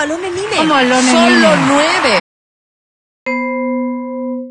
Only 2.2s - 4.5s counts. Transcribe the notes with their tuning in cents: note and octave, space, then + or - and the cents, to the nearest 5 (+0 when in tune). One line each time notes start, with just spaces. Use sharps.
B3 +0 C5 +0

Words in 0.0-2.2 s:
Alone Nine. ¿Cómo Solo nueve.